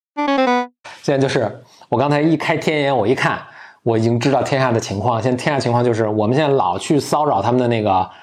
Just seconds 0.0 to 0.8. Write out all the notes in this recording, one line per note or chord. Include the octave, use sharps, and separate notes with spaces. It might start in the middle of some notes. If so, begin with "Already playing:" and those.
D4
C#4
C4
B3